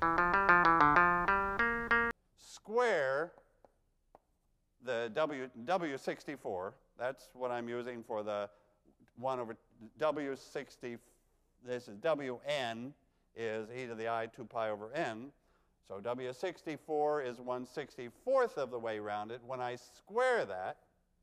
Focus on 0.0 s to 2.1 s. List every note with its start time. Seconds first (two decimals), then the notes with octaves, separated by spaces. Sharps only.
0.02 E3
0.18 F3
0.34 G3
0.49 F3
0.65 E3
0.81 D3
0.96 F3
1.28 G3
1.59 A#3
1.91 A#3